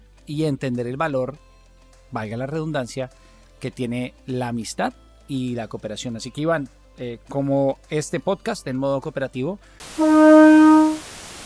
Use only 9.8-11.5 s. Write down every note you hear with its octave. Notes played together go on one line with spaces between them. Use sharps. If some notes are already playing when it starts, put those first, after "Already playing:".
D#4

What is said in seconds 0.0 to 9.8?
y entender el valor, valga la redundancia, que tiene la amistad y la cooperación. Así que Iván, eh, como este podcast en modo cooperativo,